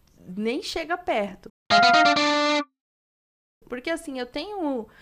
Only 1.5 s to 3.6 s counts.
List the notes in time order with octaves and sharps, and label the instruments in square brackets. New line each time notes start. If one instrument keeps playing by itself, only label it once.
[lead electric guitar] G#3 [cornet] F5
[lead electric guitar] B3
D#4
D4
D4